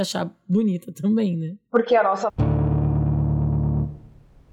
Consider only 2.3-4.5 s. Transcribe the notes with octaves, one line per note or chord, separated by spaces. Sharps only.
D2 A2 D3 D#3